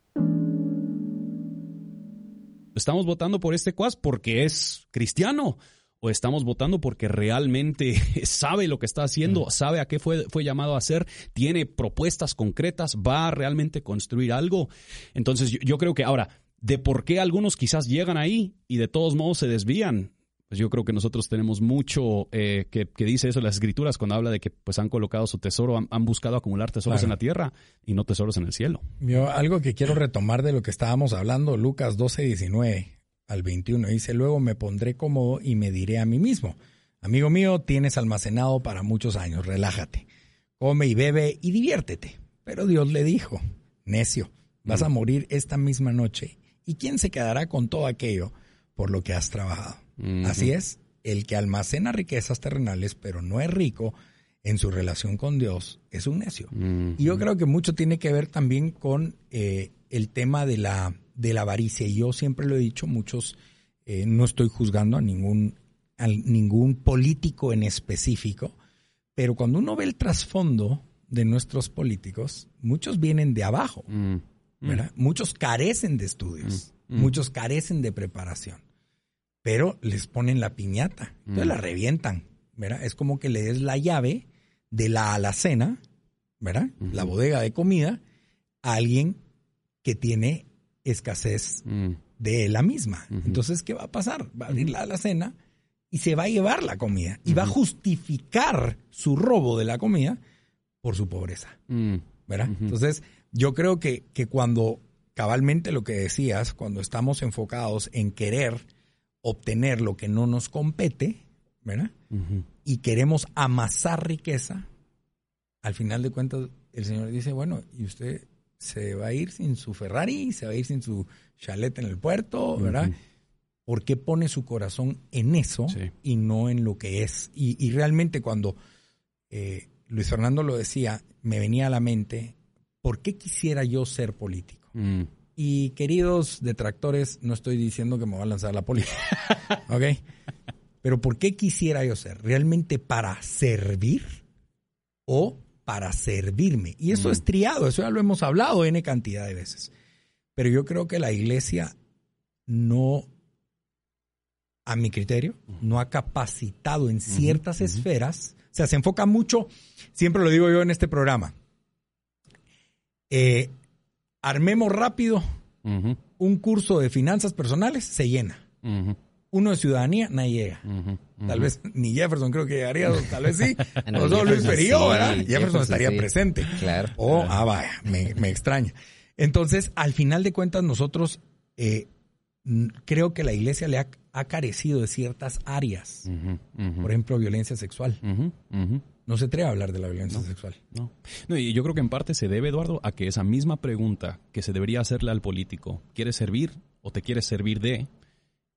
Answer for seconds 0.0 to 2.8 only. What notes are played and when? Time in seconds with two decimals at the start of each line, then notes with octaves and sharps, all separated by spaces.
0.16 E3 G#3 A#3 C#4 D4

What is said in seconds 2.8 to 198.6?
¿Estamos votando por este cuas porque es cristiano? ¿O estamos votando porque realmente sabe lo que está haciendo, mm. sabe a qué fue, fue llamado a hacer, tiene propuestas concretas, va a realmente construir algo? Entonces yo creo que ahora, de por qué algunos quizás llegan ahí y de todos modos se desvían, pues yo creo que nosotros tenemos mucho eh, que, dice eso en las escrituras cuando habla de que pues han colocado su tesoro, han, buscado acumular tesoros en la tierra y no tesoros en el cielo. algo que quiero retomar de lo que estábamos hablando, Lucas 12, 19 al 21, dice, luego me pondré cómodo y me diré a mí mismo, amigo mío, tienes almacenado para muchos años, relájate, come y bebe y diviértete. Pero Dios le dijo, necio, vas a mm. morir esta misma noche, ¿y quién se quedará con todo aquello por lo que has trabajado? Así es, el que almacena riquezas terrenales pero no es rico en su relación con Dios es un necio. Y yo creo que mucho tiene que ver también con eh, el tema de la, de la avaricia. Y yo siempre lo he dicho, muchos, eh, no estoy juzgando a ningún, a ningún político en específico, pero cuando uno ve el trasfondo de nuestros políticos, muchos vienen de abajo, ¿verdad? Muchos carecen de estudios, muchos carecen de preparación pero les ponen la piñata, entonces la mm. revientan, ¿verdad? Es como que le des la llave de la alacena, ¿verdad? La bodega de comida a alguien que tiene escasez mm. de la misma. Entonces, ¿qué va a pasar? Va a abrir la alacena y se va a llevar la comida y va a justificar su robo de la comida por su pobreza, mm. ¿verdad? Entonces, yo creo que, que cuando cabalmente lo que decías, cuando estamos enfocados en querer obtener lo que no nos compete, ¿verdad? Y queremos amasar riqueza, al final de cuentas el Señor dice, bueno, y usted se va a ir sin su Ferrari, se va a ir sin su chalet en el puerto, ¿verdad? ¿Por qué pone su corazón en eso y no en lo que es? Y, realmente cuando eh, Luis Fernando lo decía, me venía a la mente, ¿por qué quisiera yo ser político? Mm. Y queridos detractores, no estoy diciendo que me va a lanzar la política. ¿Ok? Pero ¿por qué quisiera yo ser? ¿Realmente para servir o para servirme? Y eso mm. es triado, eso ya lo hemos hablado N cantidad de veces. Pero yo creo que la iglesia no, a mi criterio, no ha capacitado en ciertas esferas. O sea, se enfoca mucho, siempre lo digo yo en este programa, eh, armemos rápido un curso de finanzas personales, se llena. Uno de ciudadanía, nadie llega. Tal vez ni Jefferson creo que llegaría, tal vez sí. o solo Luis Perillo, ¿verdad? Jefferson, estaría presente. Claro. O, ah, vaya, me, extraña. Entonces, al final de cuentas, nosotros eh, creo que la iglesia le ha, carecido de ciertas áreas. Por ejemplo, violencia sexual no se atreve a hablar de la violencia sexual. No. no, y yo creo que en parte se debe, Eduardo, a que esa misma pregunta que se debería hacerle al político, ¿quieres servir o te quieres servir de?